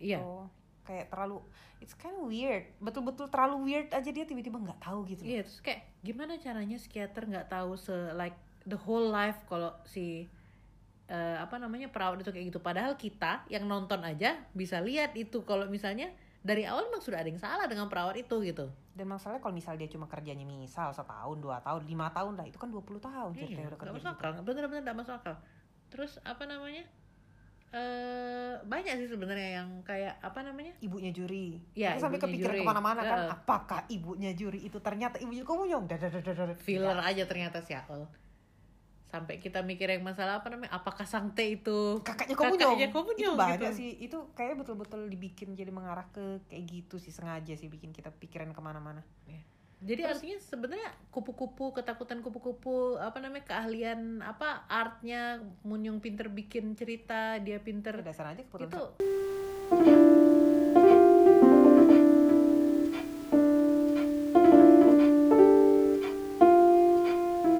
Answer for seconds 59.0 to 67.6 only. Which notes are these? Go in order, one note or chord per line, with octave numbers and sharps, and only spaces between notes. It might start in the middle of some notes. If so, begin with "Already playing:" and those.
Already playing: G4
F4
E4
D4
E4
F4
G4
F4
G4
C4
D4
D4
E4
D4
E4
D4
F4
E4
D4
E4
E4
D4
A4
G4
F4
E4